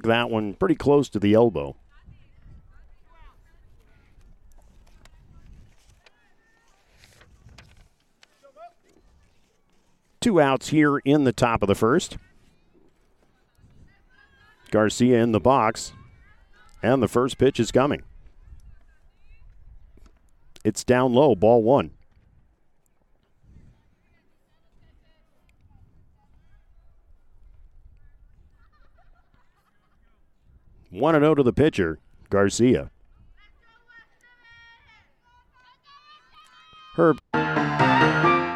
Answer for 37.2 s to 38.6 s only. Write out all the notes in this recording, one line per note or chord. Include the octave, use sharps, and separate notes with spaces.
D#2 D#3 A5
D2 D3
C2 C3 A#5
A5
A#5
D#2 D#3
F2 F3 D6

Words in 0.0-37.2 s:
that one pretty close to the elbow. Two outs here in the top of the first. Garcia in the box, and the first pitch is coming. It's down low, ball one. 1 and 0 to the pitcher, Garcia. Herb